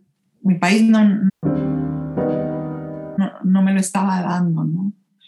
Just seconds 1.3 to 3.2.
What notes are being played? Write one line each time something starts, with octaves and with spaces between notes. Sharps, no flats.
D#2 D3 G3 C4
D#3 G3 B3 D#4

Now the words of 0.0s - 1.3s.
mi país no,